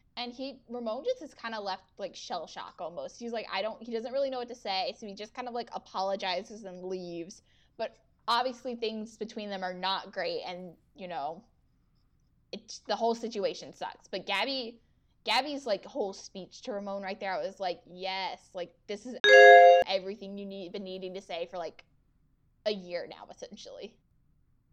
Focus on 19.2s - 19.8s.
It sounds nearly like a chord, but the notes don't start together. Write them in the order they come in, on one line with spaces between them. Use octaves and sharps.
G#4 C5 F5